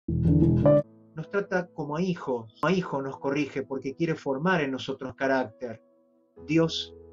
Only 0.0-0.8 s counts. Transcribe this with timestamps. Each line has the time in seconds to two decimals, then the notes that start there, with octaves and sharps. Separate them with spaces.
0.08 E1
0.25 E2 D3
0.42 E1
0.62 D3 D5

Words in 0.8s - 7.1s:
nos trata como a hijos. A hijo nos corrige porque quiere formar en nosotros carácter. Dios